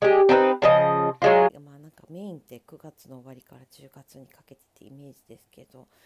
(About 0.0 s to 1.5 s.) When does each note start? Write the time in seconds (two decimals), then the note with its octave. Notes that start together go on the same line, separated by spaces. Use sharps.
0.02 G#3 G4
0.29 C4 D#4 A4 B4
0.62 C#3 F3 D#5
1.22 F#3 G#3 F4